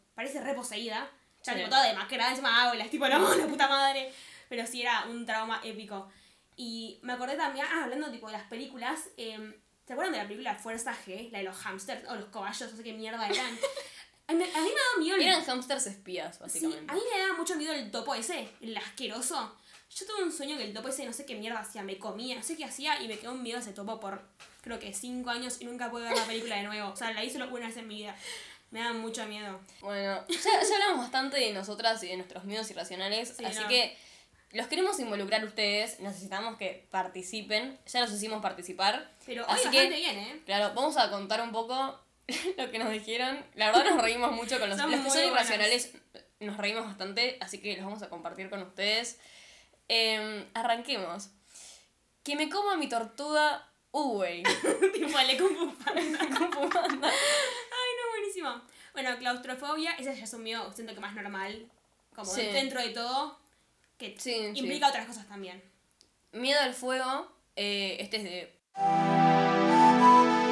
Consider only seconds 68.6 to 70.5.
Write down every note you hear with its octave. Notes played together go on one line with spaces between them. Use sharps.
E3 G3 B3 E4 G4 G5
B3 E4 A4 A5
B5
A5